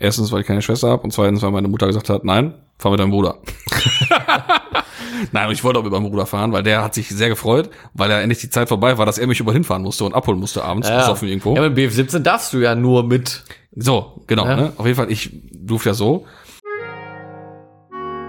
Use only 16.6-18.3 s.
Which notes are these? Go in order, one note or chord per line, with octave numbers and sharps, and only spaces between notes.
G#4
G#2 D#3 F#3 B3 A#4
E2 D#3 A#3 C#4 F#4